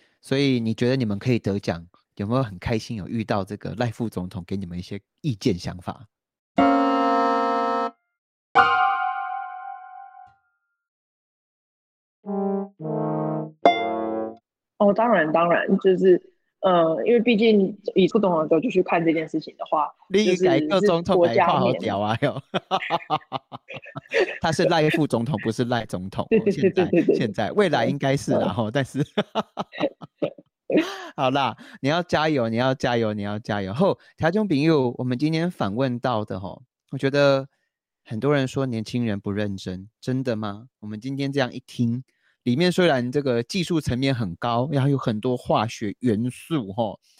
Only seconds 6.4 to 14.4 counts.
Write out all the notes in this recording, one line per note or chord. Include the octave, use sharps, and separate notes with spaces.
A#3 C4 C#4 F5
F#5 G5 C6 D6 D#6 F6
G3 G#3 G4
D#3 F3 A3
F#2 A2 F5